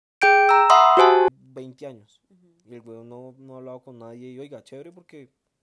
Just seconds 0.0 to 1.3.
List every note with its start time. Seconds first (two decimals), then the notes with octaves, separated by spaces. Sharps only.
0.22 G#4 G5 G6 D7
0.49 A#5 E6
0.70 E5 F#5 B5 C6 D#6 E6
0.97 F#4 G4 C5 G#5 A5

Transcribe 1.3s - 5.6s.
20 años. Y el güey no, no ha hablado con nadie y oiga, chévere porque